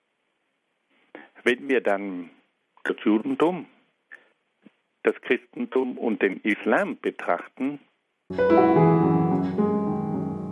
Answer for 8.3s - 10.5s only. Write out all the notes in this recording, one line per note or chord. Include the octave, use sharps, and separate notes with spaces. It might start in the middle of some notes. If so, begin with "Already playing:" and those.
Already playing: F#2
B4
G#3 E4
F#4
E3 G#4
F#2
F#2
G#3
D#3
F#2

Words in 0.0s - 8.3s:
Wenn wir dann das Judentum, das Christentum und den Islam betrachten,